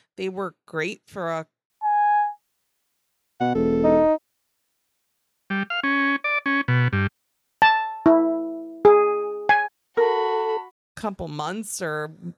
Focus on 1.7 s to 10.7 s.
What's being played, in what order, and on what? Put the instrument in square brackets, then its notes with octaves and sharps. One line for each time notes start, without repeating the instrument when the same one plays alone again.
[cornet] G#5
[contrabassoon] B2 [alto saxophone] F#5
[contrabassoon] E1 [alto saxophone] A4
[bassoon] D#4
[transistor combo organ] G3
F5
C#4
D5
C#4
B2
G2
[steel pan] A5
E4
G#4
G#5
[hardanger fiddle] F#4 B5 [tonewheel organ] A4 [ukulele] A#4 [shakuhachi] A5